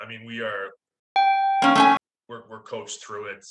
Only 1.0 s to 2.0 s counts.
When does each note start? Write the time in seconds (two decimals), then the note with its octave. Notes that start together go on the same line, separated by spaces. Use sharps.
1.16 G5
1.62 A#3 C#4
1.75 A3 C#4 G#5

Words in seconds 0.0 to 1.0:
I mean, we are